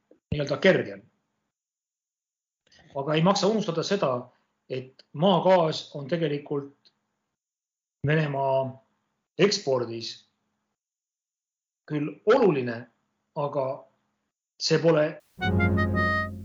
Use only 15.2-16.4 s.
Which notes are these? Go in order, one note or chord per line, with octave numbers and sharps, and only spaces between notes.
G#1 F#2 F3 G#3 F#5
F5
D#5
D#5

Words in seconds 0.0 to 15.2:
nii-öelda kergem. aga ei maksa unustada seda, et maagaas on tegelikult Venemaa ekspordis küll oluline, aga see pole